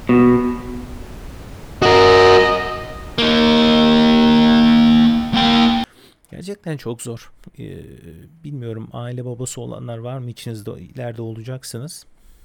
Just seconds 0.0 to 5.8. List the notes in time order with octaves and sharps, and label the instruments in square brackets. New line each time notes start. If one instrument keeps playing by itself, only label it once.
[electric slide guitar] B2
[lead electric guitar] F#4 A#4 [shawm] D#5
[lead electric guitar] A#3 D#4
A#3 G5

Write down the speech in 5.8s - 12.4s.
Gerçekten çok zor. Ee, bilmiyorum aile babası olanlar var mı içinizde ileride olacaksınız.